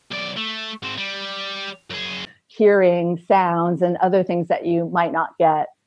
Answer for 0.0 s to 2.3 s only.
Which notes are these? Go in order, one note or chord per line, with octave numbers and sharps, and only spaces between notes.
B1 D5
A3
G#2 C4
G3
F#2 G#4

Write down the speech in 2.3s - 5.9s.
hearing sounds and other things that you might not get